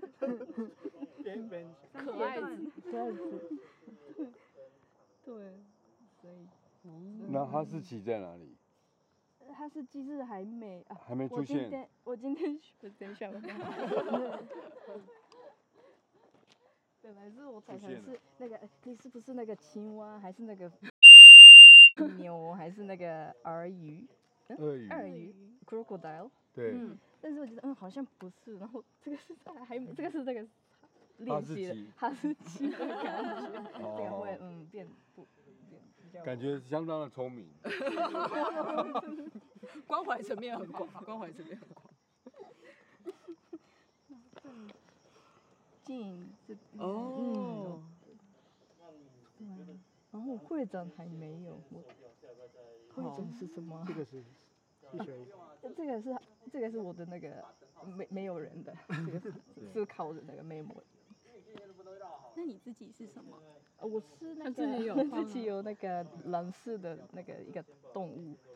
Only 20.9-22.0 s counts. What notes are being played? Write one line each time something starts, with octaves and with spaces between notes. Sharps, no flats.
F7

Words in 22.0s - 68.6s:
牛，还是那个鳄鱼？嗯鳄鱼。鳄鱼，crocodile。对，嗯，但是我觉得嗯好像不是，然后这个是在还没，这个是这个练习的士奇。哈士奇的感觉，这会嗯变不变比较感觉相当的聪明。关怀层面很广，关怀层面很广。近这哦，嗯，对，然后会长还没有，我会长是什么啊？这个是这个是这个是我的那个没没有人的， 这个是 是靠着那个 memo。那你自己是什么？呃我是那个他自己有 画自己有那个蓝色的那个一个动物，